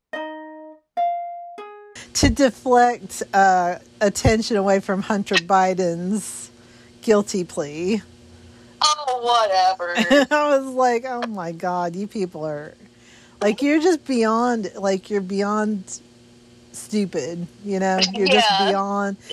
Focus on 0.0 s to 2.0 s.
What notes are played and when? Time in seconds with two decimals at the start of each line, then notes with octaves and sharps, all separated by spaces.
0.13 D#4 D#5
0.97 F5
1.58 G#4